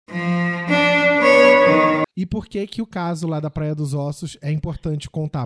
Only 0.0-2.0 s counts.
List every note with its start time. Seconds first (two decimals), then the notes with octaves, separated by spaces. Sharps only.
0.10 F3
0.69 D4
1.19 B3 C#5
1.62 D#3